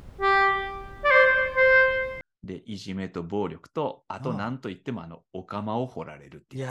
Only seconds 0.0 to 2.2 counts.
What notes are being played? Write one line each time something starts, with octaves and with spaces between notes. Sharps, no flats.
G4
D5
C5
C5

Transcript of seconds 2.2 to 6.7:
で、いじめと暴力と、あとうん何と言っても、あの、お釜を掘られるっていうね。